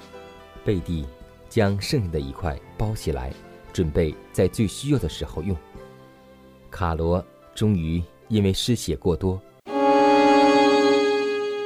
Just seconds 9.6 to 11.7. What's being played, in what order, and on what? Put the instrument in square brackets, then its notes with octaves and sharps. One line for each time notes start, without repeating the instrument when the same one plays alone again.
[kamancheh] C#4 D4 [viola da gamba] G#4